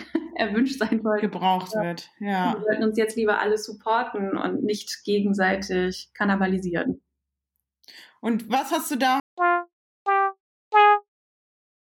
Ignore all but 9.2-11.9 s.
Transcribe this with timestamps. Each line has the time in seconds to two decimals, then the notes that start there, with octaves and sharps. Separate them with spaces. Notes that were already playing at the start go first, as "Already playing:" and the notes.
9.40 F4
10.07 G4
10.74 G#4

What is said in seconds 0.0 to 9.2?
erwünscht sein sollte. Gebraucht wird, ja. Wir sollten uns jetzt lieber alle supporten und nicht gegenseitig kannibalisieren. Und was hast du da?